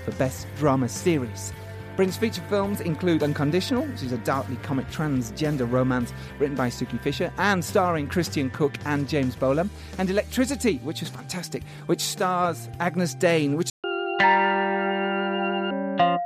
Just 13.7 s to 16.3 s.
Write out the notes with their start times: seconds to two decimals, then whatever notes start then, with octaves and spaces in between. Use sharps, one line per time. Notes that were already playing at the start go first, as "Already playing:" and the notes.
13.84 F4 G4 F6
14.20 G3 A#5 A6 B6
15.71 C#4
15.99 F3 F5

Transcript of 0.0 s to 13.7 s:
for Best Drama Series. Bryn's feature films include Unconditional, which is a darkly comic transgender romance written by Suki Fisher and starring Christian Cooke and James Bolam, and Electricity, which is fantastic, which stars Agyness Deyn, which